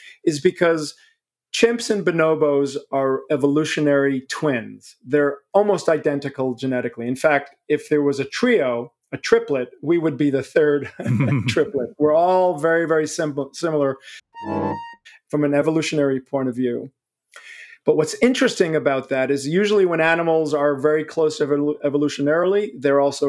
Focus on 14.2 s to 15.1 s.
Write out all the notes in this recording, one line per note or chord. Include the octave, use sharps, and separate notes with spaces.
A#5
G2 D#3 G#3 C#4 E4 A5
A5
A#5